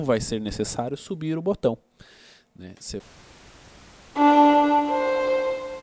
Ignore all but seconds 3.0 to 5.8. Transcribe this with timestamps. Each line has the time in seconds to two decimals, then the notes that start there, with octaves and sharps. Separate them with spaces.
4.17 D4
4.89 C5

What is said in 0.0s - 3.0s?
vai ser necessário subir o botão. né? Você